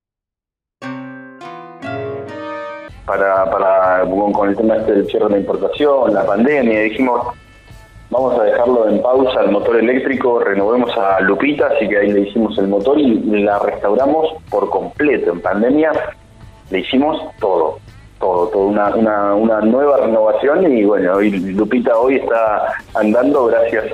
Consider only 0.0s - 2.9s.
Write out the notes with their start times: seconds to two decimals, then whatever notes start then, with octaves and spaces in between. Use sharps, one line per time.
0.82 C3 C4 C#5
1.41 E3 B3 F4
1.82 G2 A#2 C#3 C#4 E5 F5
2.28 D#4 A#4 D5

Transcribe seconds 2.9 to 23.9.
para, para con, el tema este del cierre de la importación, la pandemia, dijimos, vamos a dejarlo en pausa el motor eléctrico, renovemos a Lupita, así que ahí le hicimos el motor y la restauramos por completo. En pandemia le hicimos todo, todo, todo una, una, una nueva renovación y bueno, hoy Lupita hoy está andando gracias